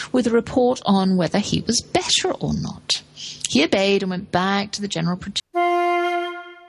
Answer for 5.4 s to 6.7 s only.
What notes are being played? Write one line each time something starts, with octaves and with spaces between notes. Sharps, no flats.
F4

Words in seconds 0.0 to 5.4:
with a report on whether he was better or not. He obeyed and went back to the general